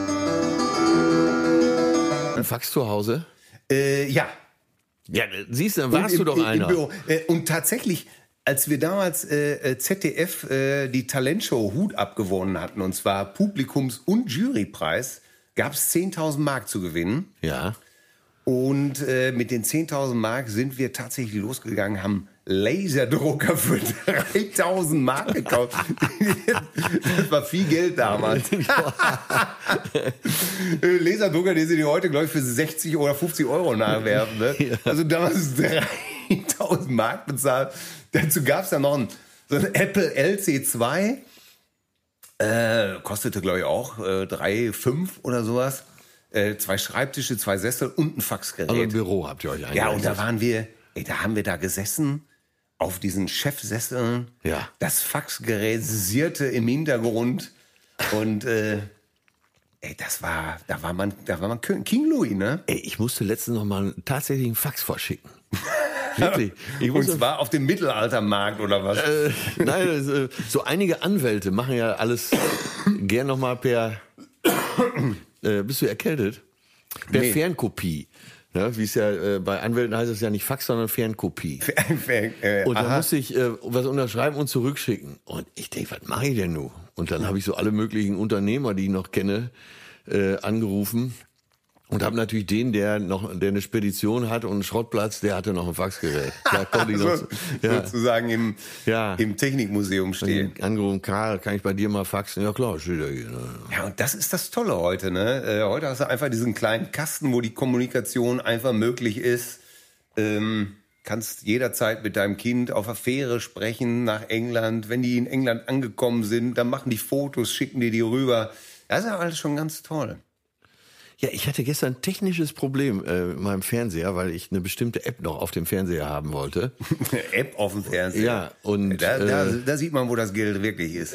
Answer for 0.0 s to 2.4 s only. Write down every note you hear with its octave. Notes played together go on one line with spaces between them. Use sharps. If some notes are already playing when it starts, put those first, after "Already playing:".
Already playing: G2
D4
E3
B3
B3 G4
E2 A4
G4
E2
E3
E2
E3
B3
E3
D4
D3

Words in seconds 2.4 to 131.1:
einen Fax zu Hause? Äh, ja. Ja, siehst du, dann warst Und du im- doch im einer. Büro. Äh, Und tatsächlich, als wir damals äh, äh, ZDF äh, die Talentshow Hut abgewonnen hatten, und zwar Publikums- und Jurypreis, gab es 10.000 Mark zu gewinnen. Ja. Und äh, mit den 10.000 Mark sind wir tatsächlich losgegangen, haben Laserdrucker für 3.000 Mark gekauft. das war viel Geld damals. Laserdrucker, die sie dir heute, glaube ich, für 60 oder 50 Euro nachwerfen. Ne? Also damals 3.000 Mark bezahlt. Dazu gab es dann noch ein, so ein Apple LC2. Äh, kostete, glaube ich, auch äh, 3,5 oder sowas. Äh, zwei Schreibtische, zwei Sessel und ein Faxgerät. Also im Büro habt ihr euch eingerichtet. Ja, und da waren wir, ey, da haben wir da gesessen, auf diesen Chefsesseln. Ja. Das Faxgerät sierte im Hintergrund. Und äh, ey, das war, da war man, da war man King Louis, ne? Ey, ich musste letztens noch mal tatsächlich einen Fax verschicken. Wirklich. Ich Und zwar auf dem Mittelaltermarkt oder was? äh, nein, äh, so einige Anwälte machen ja alles gern noch mal per. Äh, bist du erkältet? Per Nee. Fernkopie. Ja, wie es ja äh, bei Anwälten heißt es ja nicht Fax, sondern Fernkopie. äh, Und dann aha. musste ich äh, was unterschreiben und zurückschicken. Und ich denke, was mache ich denn nun? Und dann habe ich so alle möglichen Unternehmer, die ich noch kenne, äh, angerufen. Und habe natürlich den, der noch, der eine Spedition hat und einen Schrottplatz, der hatte noch ein Faxgerät. Da konnte ich noch, so, ja, sozusagen im, Ja. im Technikmuseum stehen. angerufen, Karl, kann ich bei dir mal faxen? Ja klar, steht da hier. Ne? Ja, und das ist das Tolle heute, ne? Äh, heute hast du einfach diesen kleinen Kasten, wo die Kommunikation einfach möglich ist. Ähm, kannst jederzeit mit deinem Kind auf der Fähre sprechen nach England. Wenn die in England angekommen sind, dann machen die Fotos, schicken die die rüber. Das ist ja alles schon ganz toll. Ja, ich hatte gestern ein technisches Problem äh, mit meinem Fernseher, weil ich eine bestimmte App noch auf dem Fernseher haben wollte. App auf dem Fernseher. Ja, und, da, da, äh, da sieht man, wo das Geld wirklich ist.